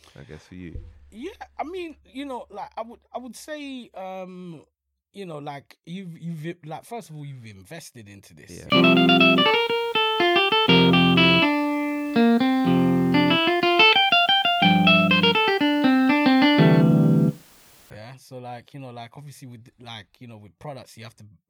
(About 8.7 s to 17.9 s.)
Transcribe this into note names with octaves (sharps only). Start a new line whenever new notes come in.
C2 C3 F3 D5
E5
F5
F5
E5
D5
A4
A#4
A#4
A4
F4
G4
A4
F2 C3 F3 A#4
G4
E4
D4
A#3
C4
F2 C3 F3
D4
E4
F4
F4
A4
G5
F5
G5
F5
G2 F3 G5
E5
C5
A#4
A4
G4
D4
C4
D4
C4
D4
D2 C3 E3 G3 A3